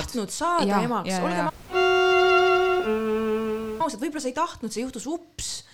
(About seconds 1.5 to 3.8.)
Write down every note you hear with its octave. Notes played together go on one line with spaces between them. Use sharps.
F#4 F5
A3